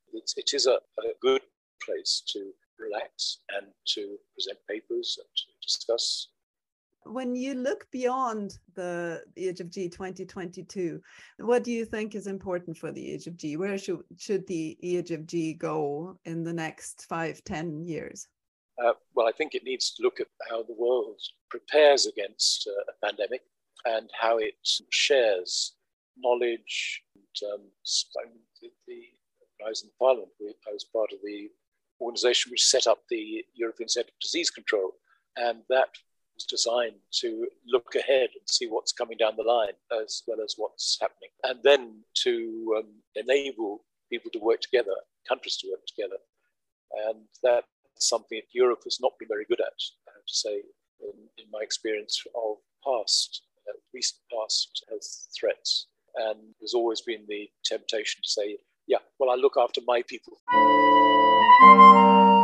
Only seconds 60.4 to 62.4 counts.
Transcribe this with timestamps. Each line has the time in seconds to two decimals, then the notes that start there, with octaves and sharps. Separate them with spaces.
60.49 A2 F3 A3 D4 B5
61.39 A#5
61.48 B5
61.59 A#2 G3 C4 C6
61.77 C6
61.95 A#5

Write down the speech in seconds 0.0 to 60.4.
It's, it is a, a good place to relax and to present papers and to discuss when you look beyond the EHFG 2022, what do you think is important for the EHFG? Where should, should the EHFG go in the next five, ten years? Uh, well, I think it needs to look at how the world prepares against uh, a pandemic and how it shares knowledge. And, um, the, the, in Parliament, I was part of the organization which set up the European Centre for Disease Control. And that was designed to look ahead and see what's coming down the line as well as what's happening, and then to um, enable people to work together, countries to work together. And that's something that Europe has not been very good at, I have to say, in, in my experience of past, uh, recent past health threats. And there's always been the temptation to say, yeah, well, I look after my people